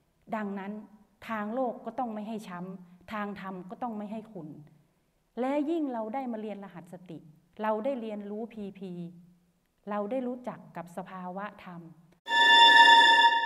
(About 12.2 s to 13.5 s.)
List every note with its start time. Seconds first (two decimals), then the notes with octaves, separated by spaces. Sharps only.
12.31 A#5 A6